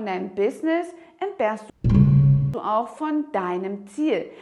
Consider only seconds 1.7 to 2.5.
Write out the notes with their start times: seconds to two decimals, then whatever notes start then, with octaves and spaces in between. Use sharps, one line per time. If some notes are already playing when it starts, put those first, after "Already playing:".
1.84 A#2
1.89 G3
1.94 C#3